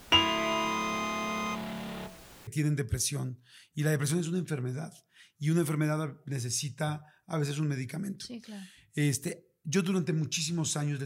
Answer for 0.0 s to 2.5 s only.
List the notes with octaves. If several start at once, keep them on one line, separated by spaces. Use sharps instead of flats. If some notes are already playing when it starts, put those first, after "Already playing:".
F#3 A3 E4 C6 D#6 F7